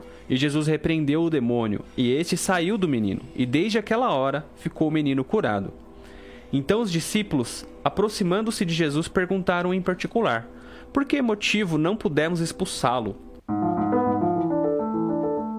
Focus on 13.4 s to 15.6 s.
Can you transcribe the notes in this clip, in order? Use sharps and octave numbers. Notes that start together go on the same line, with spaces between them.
G#2
F3
G#2
B3
G#2
F3
E3
D4
A4
A3
E3
D4
A4
A3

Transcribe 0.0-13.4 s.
E Jesus repreendeu o demônio, e este saiu do menino, e desde aquela hora ficou o menino curado. Então os discípulos, aproximando-se de Jesus, perguntaram em particular: Por que motivo não pudemos expulsá-lo?